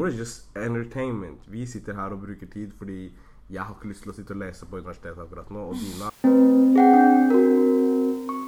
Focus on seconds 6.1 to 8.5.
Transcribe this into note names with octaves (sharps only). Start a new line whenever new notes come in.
A3 C4 B4
G#4 F#5 G5
D4
F#4 A#4
C#6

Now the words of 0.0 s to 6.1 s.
We're just entertainment. Vi sitter her og bruker tid fordi jeg har ikke lyst til å sitte og lese på universitetet akkurat nå, og Dina